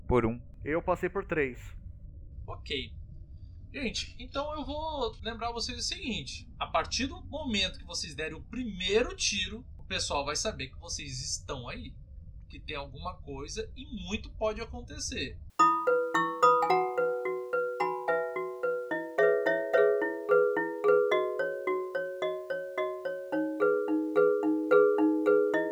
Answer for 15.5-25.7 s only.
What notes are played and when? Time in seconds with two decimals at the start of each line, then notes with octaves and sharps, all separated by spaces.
15.59 E4 B5 D#6
15.87 B4
16.14 E4 C#6 E6
16.43 B4 B5 D#6
16.62 G#5
16.70 F#4 F#5 A#5
16.98 B4
17.25 F#4
17.53 B4
17.80 F#4 G#5 B5
18.08 B4 E5 G#5
18.36 F#4
18.63 B4
18.91 E4 D#5
19.18 G#4 B4 C#5 E5
19.46 E4 C#5 E5
19.73 G#4 B4 C#5 E5
20.02 E4
20.29 G#4 B4
20.56 E4
20.84 G#4 B4
21.11 F#4 D#5
21.39 C#5
21.67 F#4
21.95 C#5
22.22 F#4 D#5
22.50 C#5
22.78 F#4 D#5
23.05 C#5
23.32 D#4 C#5
23.60 G#4 B4
23.88 D#4
24.16 G#4 B4
24.43 D#4
24.71 G#4 B4
24.98 D#4
25.26 G#4 B4
25.54 E4 D#5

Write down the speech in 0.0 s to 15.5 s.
Por um. Eu passei por três. Ok. Gente, então eu vou lembrar vocês o seguinte: a partir do momento que vocês derem o primeiro tiro, o pessoal vai saber que vocês estão aí, que tem alguma coisa e muito pode acontecer.